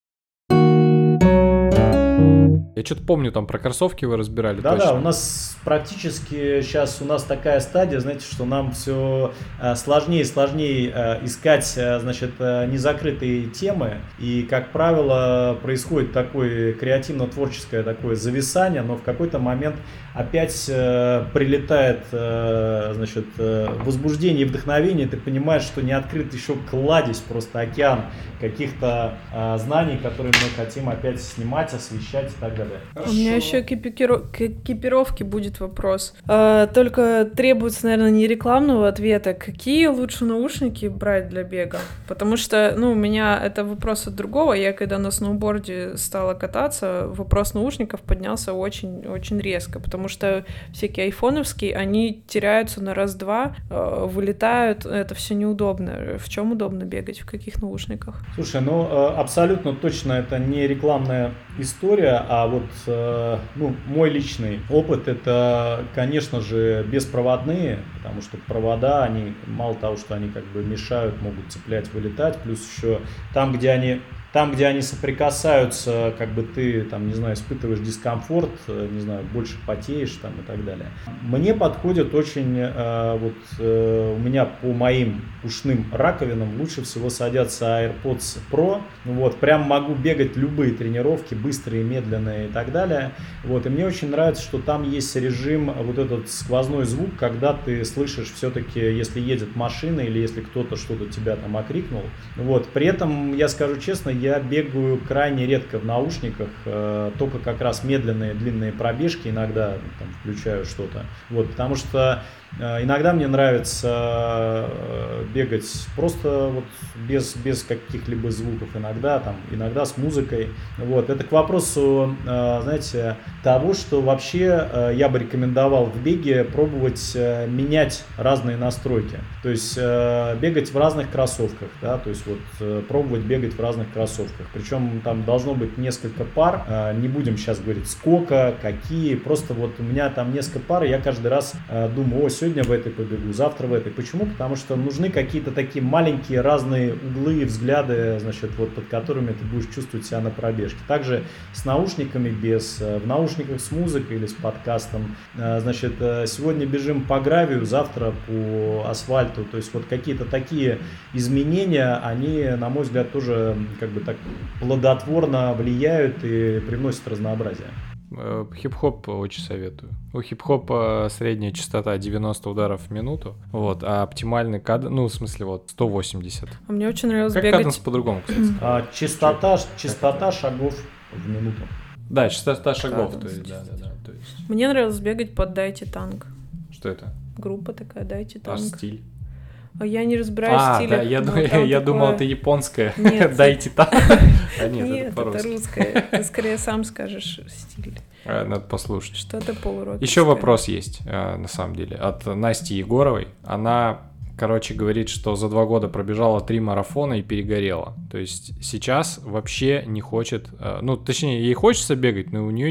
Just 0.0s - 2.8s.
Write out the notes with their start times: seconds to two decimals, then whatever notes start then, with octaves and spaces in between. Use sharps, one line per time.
0.50 D#3 A#3 F#4
1.21 C2 F#3 C#5
1.71 A2 G3
1.92 C#4
2.18 F#2 D#3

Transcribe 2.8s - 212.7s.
Я что-то помню, там про кроссовки вы разбирали. Да, точно. да, у нас практически сейчас у нас такая стадия, знаете, что нам все э, сложнее и сложнее э, искать, э, значит, незакрытые темы. И, как правило, происходит такое креативно-творческое такое зависание, но в какой-то момент опять прилетает, значит, возбуждение и вдохновение, ты понимаешь, что не открыт еще кладезь, просто океан каких-то э, знаний, которые мы хотим опять снимать, освещать и так далее. Хорошо. У меня еще к, экипиро... к экипировке будет вопрос. А, только требуется, наверное, не рекламного ответа. Какие лучше наушники брать для бега? Потому что, ну, у меня это вопрос от другого. Я когда на сноуборде стала кататься, вопрос наушников поднялся очень-очень резко, потому что всякие айфоновские, они теряются на раз-два, э, вылетают, это все неудобно. В чем удобно бегать, в каких наушниках? Слушай, ну э, абсолютно точно это не рекламная история, а вот э, ну, мой личный опыт это, конечно же, беспроводные, потому что провода, они мало того, что они как бы мешают, могут цеплять, вылетать, плюс еще там, где они там, где они соприкасаются, как бы ты, там, не знаю, испытываешь дискомфорт, э, не знаю, больше потеешь там и так далее. Мне подходит очень, э, вот э, у меня по моим ушным раковинам лучше всего садятся AirPods Pro, вот, прям могу бегать любые тренировки, быстрые, медленные и так далее, вот, и мне очень нравится, что там есть режим, вот этот сквозной звук, когда ты слышишь все-таки, если едет машина или если кто-то что-то тебя там окрикнул, вот, при этом, я скажу честно, я бегаю крайне редко в наушниках, э, только как раз медленные длинные пробежки иногда там, включаю что-то. Вот, потому что иногда мне нравится э, бегать просто вот без, без каких-либо звуков, иногда там, иногда с музыкой. Вот. Это к вопросу, э, знаете, того, что вообще я бы рекомендовал в беге пробовать менять разные настройки. То есть бегать в разных кроссовках, да, то есть вот пробовать бегать в разных кроссовках. Причем там должно быть несколько пар, не будем сейчас говорить сколько, какие, просто вот у меня там несколько пар, и я каждый раз думаю, о, сегодня в этой побегу, завтра в этой. Почему? Потому что нужны какие-то такие маленькие разные углы взгляды, значит, вот под которыми ты будешь чувствовать себя на пробежке. Также с наушниками без, э, в наушниках с музыкой или с подкастом. Э, значит, э, сегодня бежим по гравию, завтра по асфальту. То есть вот какие-то такие изменения, они, на мой взгляд, тоже как бы так плодотворно влияют и привносят разнообразие. Э, хип-хоп очень советую. У хип-хопа средняя частота 90 ударов в минуту, вот, а оптимальный кадр, ну, в смысле, вот, 180. А мне очень нравилось как бегать... каденс по-другому, кстати. А, частота, частота шагов в минуту. Да, частота шагов, то есть, да, да, да. То есть... Мне нравилось бегать под «Дайте танк». Что это? Группа такая «Дайте а танк». А стиль? А я не разбираюсь а, в стилях. Да, я, дум... я такое... думал, это японское. Нет. Дайте танк. А нет, нет, это, это русское. Ты скорее сам скажешь стиль. Э, надо послушать. Что-то полуроки. Еще вопрос есть, э, на самом деле, от Насти Егоровой. Она короче, говорит, что за два года пробежала три марафона и перегорела. То есть сейчас вообще не хочет, э, ну, точнее, ей хочется бегать, но у нее